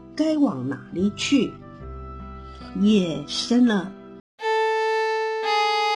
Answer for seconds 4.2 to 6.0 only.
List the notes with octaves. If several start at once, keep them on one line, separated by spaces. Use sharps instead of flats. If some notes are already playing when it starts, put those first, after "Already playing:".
A4
G#4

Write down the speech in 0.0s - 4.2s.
该往哪里去。夜深了，